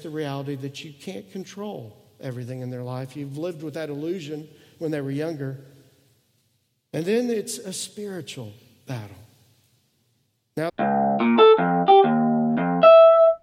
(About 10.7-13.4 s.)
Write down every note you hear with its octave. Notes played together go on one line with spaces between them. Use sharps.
C#2
A#2
A4
F2
G4
D#2
F2
E5